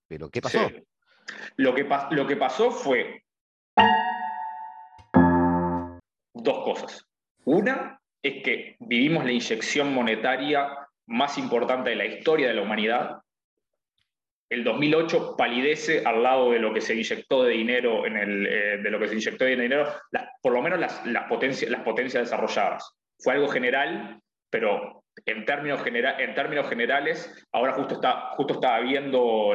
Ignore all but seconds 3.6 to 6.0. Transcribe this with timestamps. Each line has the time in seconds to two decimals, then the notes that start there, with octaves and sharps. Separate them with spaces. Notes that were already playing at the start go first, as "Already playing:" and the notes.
3.77 F#5 A5 A#5 G#6 A#6 F7
5.14 F2 C4 G#6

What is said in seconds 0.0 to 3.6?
¿Pero qué pasó? Lo, que lo que pasó fue